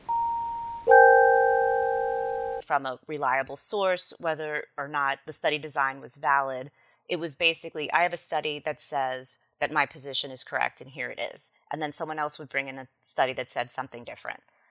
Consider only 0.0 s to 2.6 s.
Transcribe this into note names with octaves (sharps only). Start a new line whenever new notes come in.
A#5
A#4 C5 G5 G#5 G6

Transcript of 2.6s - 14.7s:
from a reliable source, whether or not the study design was valid. It was basically, I have a study that says that my position is correct and here it is. And then someone else would bring in a study that said something different.